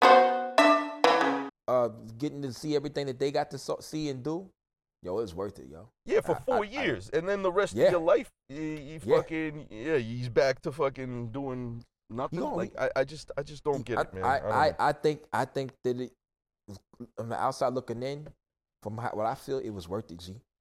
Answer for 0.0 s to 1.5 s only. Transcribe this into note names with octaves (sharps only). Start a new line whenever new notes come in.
B3 F#4 C5
D4 E5
E3
C#3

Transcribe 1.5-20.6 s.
Uh, getting to see everything that they got to so- see and do, yo, it's worth it, yo. yeah, for I- four I- I- years, and then the rest Yeah. of your life, you, you fucking yeah, he's back to fucking doing nothing. gonna- like I, I just, I just don't get I, it, man. I, I. I think, I think that it, on the outside looking in, from how, what I feel, it was worth it, G.